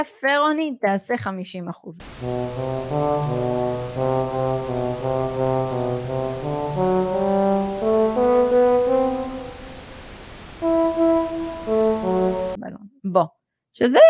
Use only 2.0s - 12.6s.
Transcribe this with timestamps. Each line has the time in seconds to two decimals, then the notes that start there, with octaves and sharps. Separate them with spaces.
2.20 B2
2.56 C3
2.90 D3
3.26 B2
3.97 C3
4.31 C3
4.66 B2
5.01 C3
5.36 C3
5.71 B2
6.07 C3
6.42 D3
6.77 F#3
7.12 G3
7.82 A3
8.17 B3
8.52 B3
8.87 C4
10.63 E4
10.98 E4
11.68 A3
12.03 F#3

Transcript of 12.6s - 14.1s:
בלון. בוא. שזה,